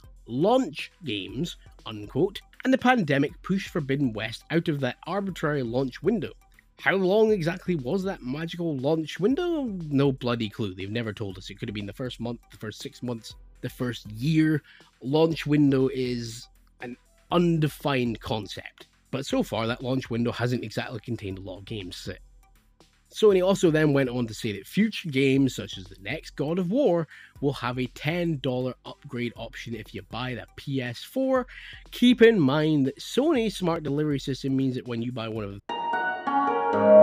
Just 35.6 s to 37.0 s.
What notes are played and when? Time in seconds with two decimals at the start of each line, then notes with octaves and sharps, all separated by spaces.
35.69 A#5
35.93 F#5
36.27 C#4
36.47 A#4
36.73 G#2